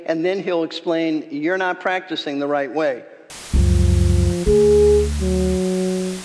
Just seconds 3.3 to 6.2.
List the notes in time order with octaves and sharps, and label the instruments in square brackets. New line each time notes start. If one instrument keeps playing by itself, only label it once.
[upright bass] C#2 F#2 [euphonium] F3
[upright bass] D2 [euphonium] G#4
[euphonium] F#3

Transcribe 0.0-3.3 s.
and then he'll explain, you're not practicing the right way.